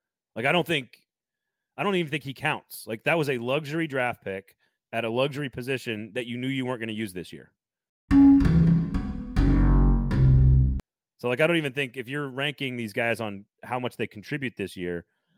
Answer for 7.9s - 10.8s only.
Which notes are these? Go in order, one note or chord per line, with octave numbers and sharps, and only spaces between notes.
C#4
D2 E3
G#3
B3
F#1 D#3
E1 C2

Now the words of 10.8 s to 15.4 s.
So like I don't even think if you're ranking these guys on how much they contribute this year,